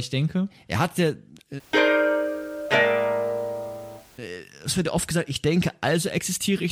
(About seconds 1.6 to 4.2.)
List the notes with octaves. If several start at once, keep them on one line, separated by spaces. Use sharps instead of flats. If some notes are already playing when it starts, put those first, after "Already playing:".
D#4 G#4 A#4 C5 D5
A2 G#3 A#3 A#4 D5 E5